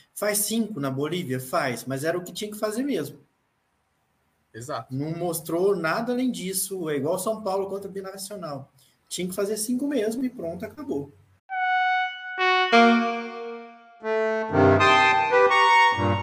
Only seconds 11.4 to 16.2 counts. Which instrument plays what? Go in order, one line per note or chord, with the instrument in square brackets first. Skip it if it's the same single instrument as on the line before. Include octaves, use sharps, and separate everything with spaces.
[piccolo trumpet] F#5
F#4
[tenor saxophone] A#3 [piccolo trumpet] D6
[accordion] A3
G2 C3 D#3
G5 A5 C6 D#6
G4 B4
A#5 C#6
G2 A#2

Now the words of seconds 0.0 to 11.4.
Faz cinco na Bolívia? Faz, mas era o que tinha que fazer mesmo. Exato. Não mostrou nada além disso, é igual São Paulo contra o Binacional. Tinha que fazer cinco mesmo e pronto, acabou.